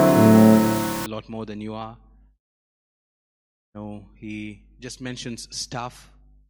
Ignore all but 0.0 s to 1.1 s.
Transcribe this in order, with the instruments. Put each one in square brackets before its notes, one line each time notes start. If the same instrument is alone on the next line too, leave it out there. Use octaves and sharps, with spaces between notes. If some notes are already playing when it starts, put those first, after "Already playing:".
Already playing: [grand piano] D3 F#3 C4 E4
[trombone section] A2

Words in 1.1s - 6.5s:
lot more than you are. No, he just mentions stuff